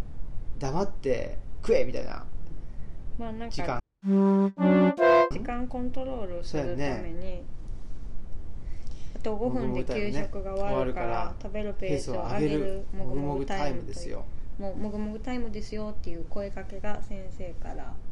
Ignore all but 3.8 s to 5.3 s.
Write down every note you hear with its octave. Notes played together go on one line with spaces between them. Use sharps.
G3
F#3 C#4 D4
F4 B4 C5 E5